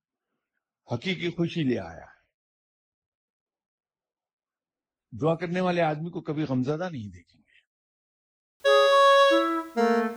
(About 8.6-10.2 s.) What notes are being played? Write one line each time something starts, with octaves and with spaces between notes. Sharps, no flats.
G#4 C#5
C#6
E4
A3 A#3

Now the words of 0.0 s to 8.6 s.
حقیقی خوشی لے آیا ہے۔ دعا کرنے والے آدمی کو کبھی غمزدہ نہیں دیکھیں گے۔